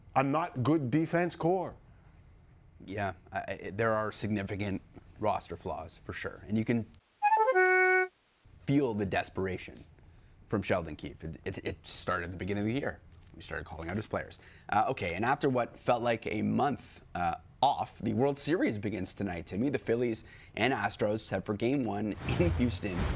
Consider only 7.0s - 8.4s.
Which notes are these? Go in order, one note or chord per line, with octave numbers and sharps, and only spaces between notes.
G#5
A5
A4
C5
F#4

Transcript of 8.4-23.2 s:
feel the desperation from Sheldon Keefe. It, it, it started at the beginning of the year. We started calling out his players. Uh, okay, and after what felt like a month uh, off, the World Series begins tonight. Timmy, the Phillies and Astros set for Game One in Houston